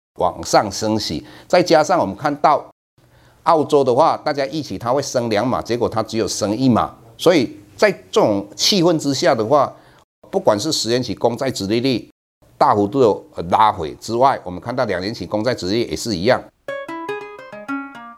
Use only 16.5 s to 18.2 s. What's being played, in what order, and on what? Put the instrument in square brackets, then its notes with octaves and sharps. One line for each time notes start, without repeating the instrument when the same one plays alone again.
[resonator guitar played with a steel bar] C#5
E4
G#4
G#4
C5
G#3
C#4
A#3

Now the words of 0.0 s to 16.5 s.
往上升息，再加上我们看到澳洲的话，大家一起它会升两码，结果它只有升一码，所以在这种气氛之下的话，不管是十年期公债殖利率大幅度的拉回之外，我们看到两年期公债殖利率也是一样。